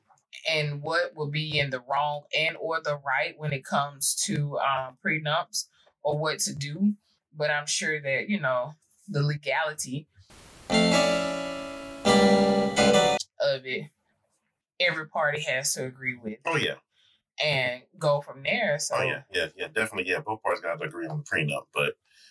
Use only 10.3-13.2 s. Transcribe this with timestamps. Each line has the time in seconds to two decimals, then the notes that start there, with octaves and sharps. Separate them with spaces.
10.70 F2 A3 F5
10.92 C#4 E4 C#5 D5
12.05 C#2 G3 A#3 D5 B5
12.77 C#2 G2 D3 F4 B4 F#5
12.94 F#3 B4 D5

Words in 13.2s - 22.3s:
of it, every party has to agree with Oh yeah, and go from there. So oh yeah, yeah, yeah, definitely. Yeah, both parties got to agree on the prenup, but